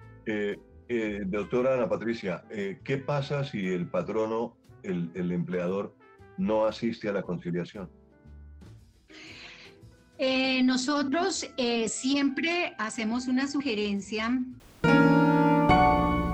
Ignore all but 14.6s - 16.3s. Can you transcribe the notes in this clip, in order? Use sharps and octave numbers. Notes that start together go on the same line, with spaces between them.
E3 A#3 C#4 D4 A#4
D#1 B1 F3 F#5 C#6 C#7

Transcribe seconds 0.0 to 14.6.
Eh, eh, doctora Ana Patricia, eh, ¿qué pasa si el patrono, el, el, empleador, no asiste a la conciliación? nosotros siempre hacemos una sugerencia